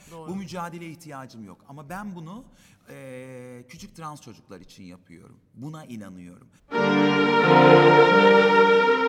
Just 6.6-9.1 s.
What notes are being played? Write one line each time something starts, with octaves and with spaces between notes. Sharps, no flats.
D3 G3 A#3 D4 A#4
D3 F3 C4
G3 D4
C4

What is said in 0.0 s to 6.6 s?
Doğru. Bu mücadeleye ihtiyacım yok. Ama ben bunu eee, küçük trans çocuklar için yapıyorum. Buna inanıyorum.